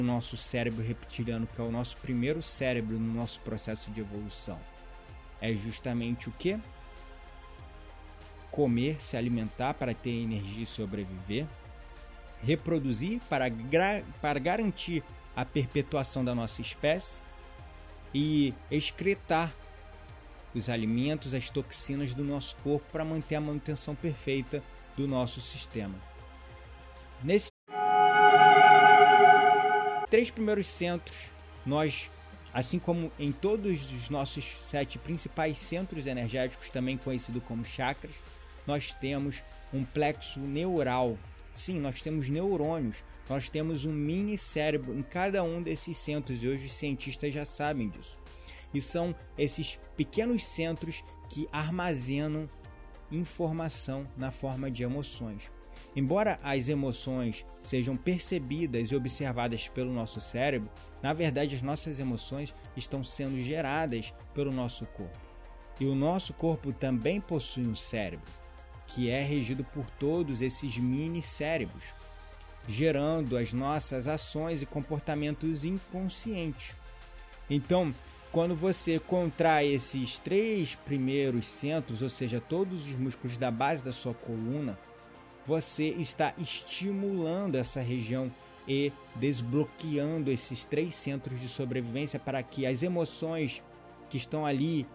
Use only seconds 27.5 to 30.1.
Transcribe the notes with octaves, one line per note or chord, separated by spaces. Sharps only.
G#4 F#5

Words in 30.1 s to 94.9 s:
três primeiros centros, nós, assim como em todos os nossos sete principais centros energéticos, também conhecido como chakras, nós temos um plexo neural. Sim, nós temos neurônios, nós temos um mini cérebro em cada um desses centros e hoje os cientistas já sabem disso. E são esses pequenos centros que armazenam informação na forma de emoções. Embora as emoções sejam percebidas e observadas pelo nosso cérebro, na verdade as nossas emoções estão sendo geradas pelo nosso corpo. E o nosso corpo também possui um cérebro que é regido por todos esses mini cérebros, gerando as nossas ações e comportamentos inconscientes. Então, quando você contrai esses três primeiros centros, ou seja, todos os músculos da base da sua coluna, você está estimulando essa região e desbloqueando esses três centros de sobrevivência para que as emoções que estão ali